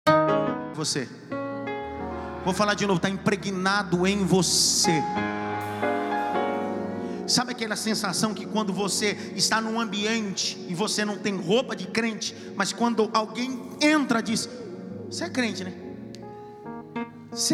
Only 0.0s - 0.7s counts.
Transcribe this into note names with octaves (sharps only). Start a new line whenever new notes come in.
D#3 D#4
G#3 C#4 G#4
B3